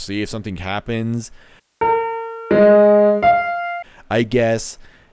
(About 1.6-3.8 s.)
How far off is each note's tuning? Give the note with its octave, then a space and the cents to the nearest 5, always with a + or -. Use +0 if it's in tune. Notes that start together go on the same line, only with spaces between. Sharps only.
A#4 -40
G#3 +0
F5 -10